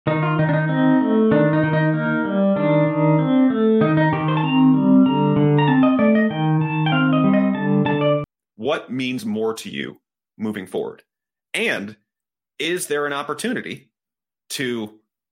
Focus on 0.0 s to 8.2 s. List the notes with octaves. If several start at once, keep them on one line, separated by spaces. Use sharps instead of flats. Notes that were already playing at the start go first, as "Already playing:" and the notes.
D#3 D#4
F4
D#3 D#4
D4
D#4
C4 D#4
A3
D#3 D4
D#4
D#3
D#4
A#3
G3
D#3 D4
D#3
C4
A3
D#3 D#4
D#4
D#3 G4
C5
A5
C4 A#5
G3
D3 A#5
D3
A#5
C4 A5
D#5
A3 D5
D#5
D#3 G5
D#3 A5
G5
C4 F5
D#5
G3
D#5
D3 A5
D3 A5
D5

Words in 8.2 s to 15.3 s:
What means more to you moving forward? And is there an opportunity to